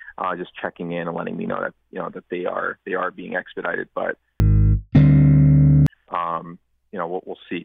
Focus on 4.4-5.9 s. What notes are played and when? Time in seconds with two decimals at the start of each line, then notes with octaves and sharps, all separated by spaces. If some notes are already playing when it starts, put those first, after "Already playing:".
Already playing: G#1 G#2 D#3
4.95 D2 D3 G3 C4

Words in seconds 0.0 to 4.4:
uh, just checking in and letting me know that you know that they are they are being expedited. But